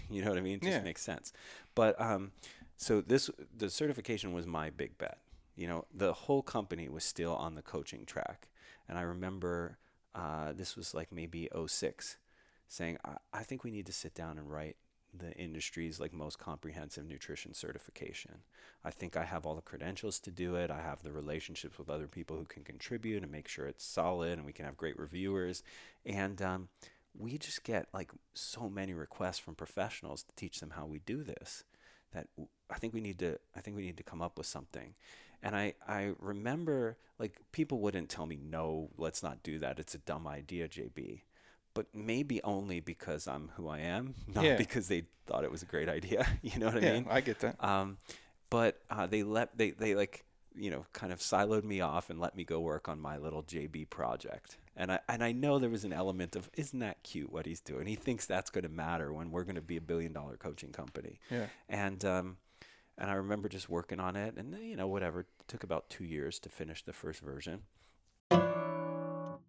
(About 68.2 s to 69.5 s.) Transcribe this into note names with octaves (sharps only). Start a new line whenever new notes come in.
E3 F3 D4 E4 C#5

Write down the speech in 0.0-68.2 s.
You know what I mean? It just Yeah. makes sense. But um, so this the certification was my big bet. You know, the whole company was still on the coaching track, and I remember uh, this was like maybe 06, saying I, I think we need to sit down and write the industry's like most comprehensive nutrition certification. I think I have all the credentials to do it. I have the relationships with other people who can contribute and make sure it's solid, and we can have great reviewers. And um, we just get like so many requests from professionals to teach them how we do this that I think we need to I think we need to come up with something. And I I remember like people wouldn't tell me no, let's not do that. It's a dumb idea, JB. But maybe only because I'm who I am, not Yeah. because they thought it was a great idea. You know what I yeah, mean? I get that. Um, but uh, they let they they like you know kind of siloed me off and let me go work on my little JB project. And I and I know there was an element of isn't that cute what he's doing? He thinks that's going to matter when we're going to be a billion dollar coaching company. Yeah. And um, and I remember just working on it, and you know whatever. It took about two years to finish the first version,